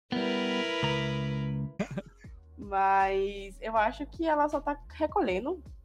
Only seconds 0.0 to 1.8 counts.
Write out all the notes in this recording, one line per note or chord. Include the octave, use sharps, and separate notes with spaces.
G3 B3 E4 A#4 B4
C#2 A#5